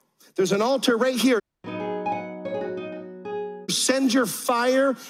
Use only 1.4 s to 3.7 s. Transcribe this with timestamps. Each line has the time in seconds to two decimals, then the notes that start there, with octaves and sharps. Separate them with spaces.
1.64 F#3 B3 D#4
1.80 G#4
2.06 G#5
2.12 F#5
2.45 C#5
2.54 G#4
2.61 F#4
2.77 D#4
2.92 F#4
3.25 G#4